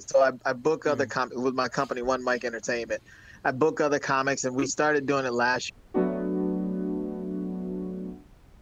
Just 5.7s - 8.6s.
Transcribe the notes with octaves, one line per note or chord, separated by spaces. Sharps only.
F#3 A3 B3 D4 F#4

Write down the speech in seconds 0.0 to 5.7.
So I, I book other Mm. com- with my company, One Mic Entertainment. I book other comics, and we started doing it last